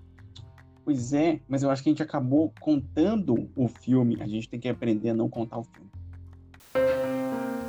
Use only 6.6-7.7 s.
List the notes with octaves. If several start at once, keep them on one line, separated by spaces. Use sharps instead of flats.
C3 C4
C3
A#3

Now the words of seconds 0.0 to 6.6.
Pois é, mas eu acho que a gente acabou contando o filme. A gente tem que aprender a não contar o filme.